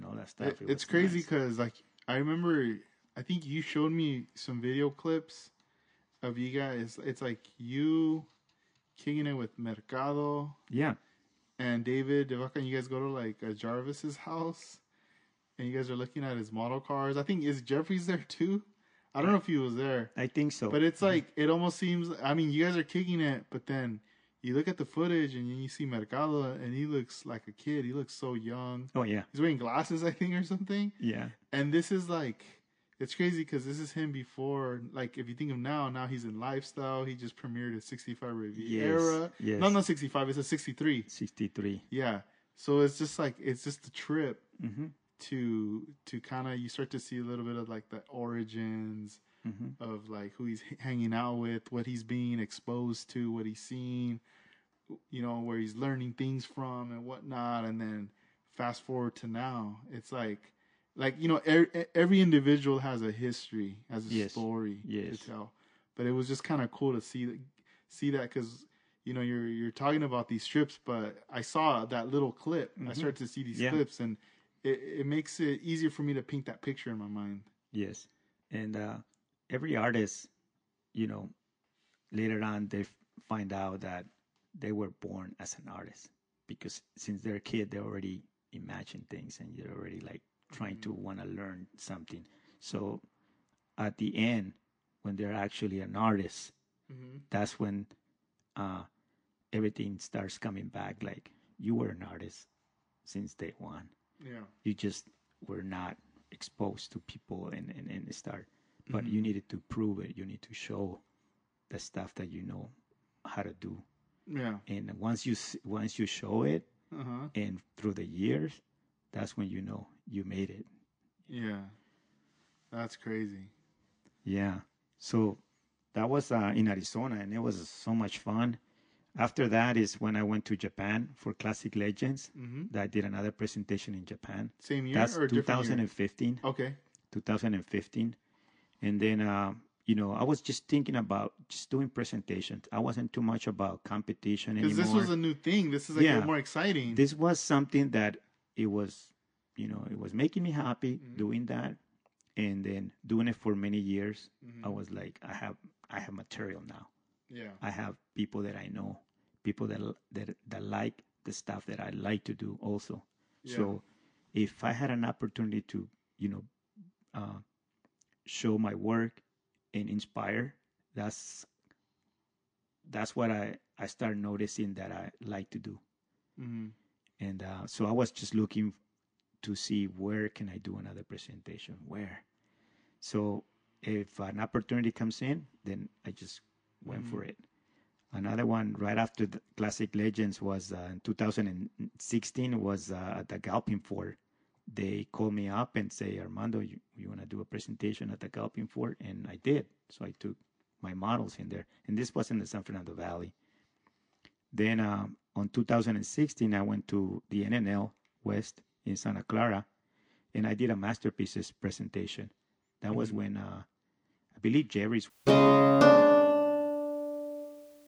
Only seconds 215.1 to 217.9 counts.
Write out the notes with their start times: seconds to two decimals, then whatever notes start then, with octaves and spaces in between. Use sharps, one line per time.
215.27 C#3 G#3 D#5
215.81 D4